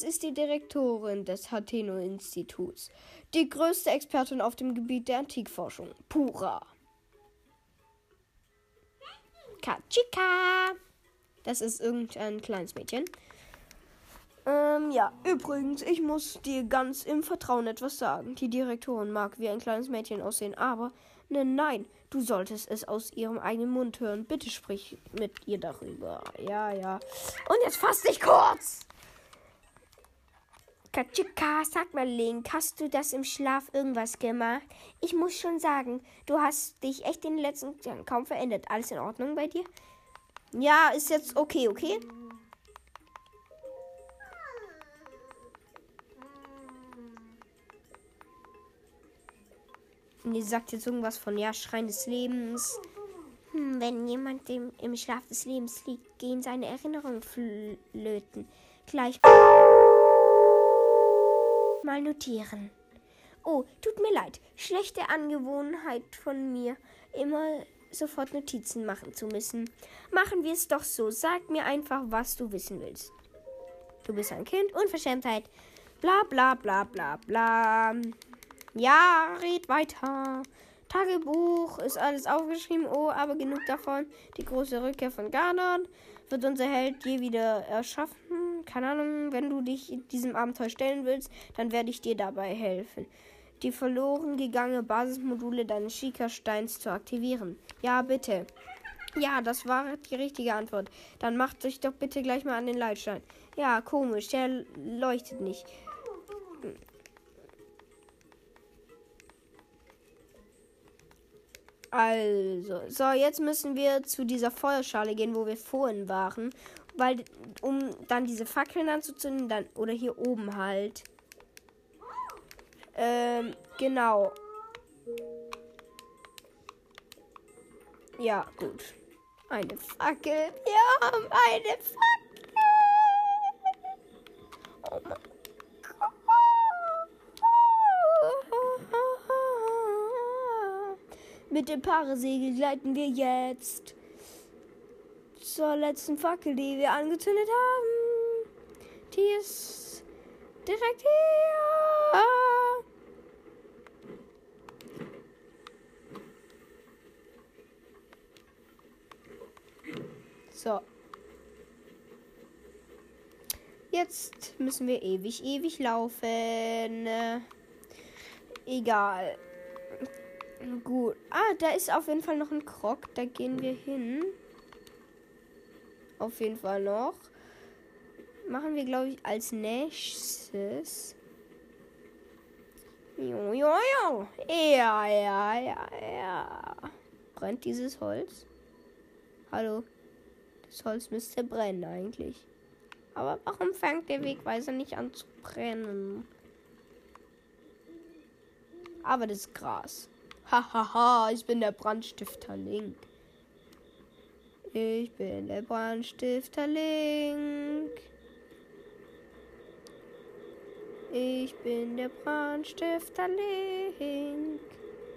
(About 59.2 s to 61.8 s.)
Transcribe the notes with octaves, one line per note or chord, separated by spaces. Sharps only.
G#4 A#4 C5 D5 A5